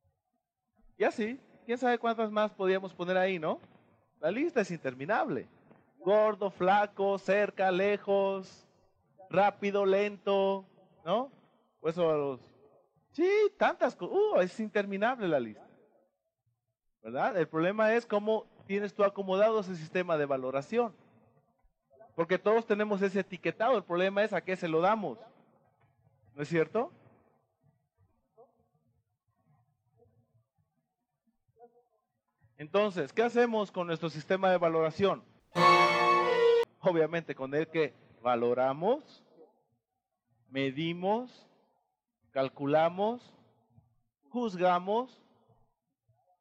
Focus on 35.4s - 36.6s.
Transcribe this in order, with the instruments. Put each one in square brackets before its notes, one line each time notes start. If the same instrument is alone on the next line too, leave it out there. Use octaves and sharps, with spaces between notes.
[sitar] A#2 E3 F3 [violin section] A5 C#6
[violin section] A#4 B4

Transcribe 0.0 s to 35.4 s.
Y así, quién sabe cuántas más podíamos poner ahí, ¿no? La lista es interminable. Gordo, flaco, cerca, lejos, rápido, lento, ¿no? Pues los... Sí, tantas cosas. Uh, es interminable la lista. ¿verdad? El problema es cómo tienes tú acomodado ese sistema de valoración. Porque todos tenemos ese etiquetado, el problema es a qué se lo damos. ¿No es cierto? Entonces, ¿qué hacemos con nuestro sistema de valoración?